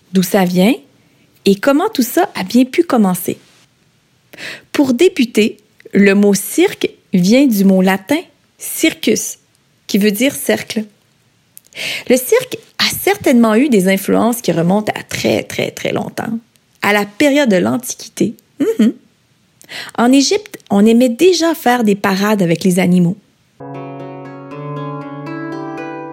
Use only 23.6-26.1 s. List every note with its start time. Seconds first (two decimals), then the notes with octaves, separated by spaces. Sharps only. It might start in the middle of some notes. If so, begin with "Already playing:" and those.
Already playing: C#3 B3
23.74 F#3
24.00 F#3
24.25 C#4
24.51 D3
24.76 C#4
25.01 D3
25.26 E4
25.52 G4
25.77 B4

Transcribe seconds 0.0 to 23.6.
d'où ça vient et comment tout ça a bien pu commencer. Pour débuter, le mot cirque vient du mot latin circus, qui veut dire cercle. Le cirque certainement eu des influences qui remontent à très très très longtemps, à la période de l'Antiquité. Mhm. En Égypte, on aimait déjà faire des parades avec les animaux.